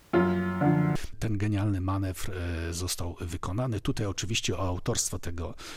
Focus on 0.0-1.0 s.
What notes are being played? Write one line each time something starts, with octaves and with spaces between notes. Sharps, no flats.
F#2 F4
D3 F3